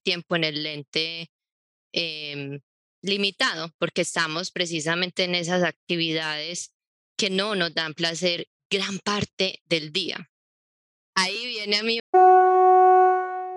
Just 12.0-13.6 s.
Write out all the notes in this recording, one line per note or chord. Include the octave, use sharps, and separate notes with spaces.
F#4